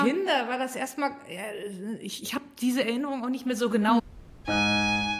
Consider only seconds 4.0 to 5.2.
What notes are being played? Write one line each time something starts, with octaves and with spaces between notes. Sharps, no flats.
G#2 D#5 G#5 F#6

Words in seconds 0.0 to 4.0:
Kinder war das erstmal, ja, ich, ich habe diese Erinnerung auch nicht mehr so genau.